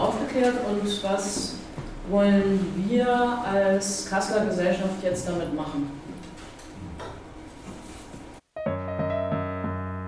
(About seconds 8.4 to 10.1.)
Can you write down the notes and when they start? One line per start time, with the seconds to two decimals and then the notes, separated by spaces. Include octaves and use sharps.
8.56 D#5
8.66 F#2 C#5
8.88 D#5
8.99 F#2 D#5
9.10 E5
9.32 F#2
9.64 F#2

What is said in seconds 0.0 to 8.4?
aufgeklärt und was wollen wir als Kasseler Gesellschaft jetzt damit machen?